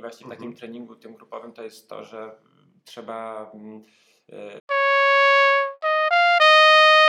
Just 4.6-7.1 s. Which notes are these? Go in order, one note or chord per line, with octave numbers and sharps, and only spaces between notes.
C#5
D#5
F5
D#5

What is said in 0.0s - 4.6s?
I właśnie w takim mhm. treningu tym grupowym to jest to, że trzeba mm,